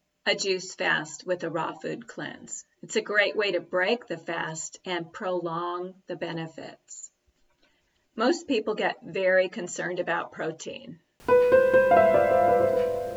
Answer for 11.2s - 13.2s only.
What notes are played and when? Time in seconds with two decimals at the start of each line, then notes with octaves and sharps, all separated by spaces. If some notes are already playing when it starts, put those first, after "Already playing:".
11.28 B4
11.52 C5
11.74 C5
11.91 F5
11.97 E5
12.14 D5
12.31 C5
12.48 B4
12.60 C5
12.73 B4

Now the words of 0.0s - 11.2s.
a juice fast with a raw food cleanse. It's a great way to break the fast and prolong the benefits. Most people get very concerned about protein.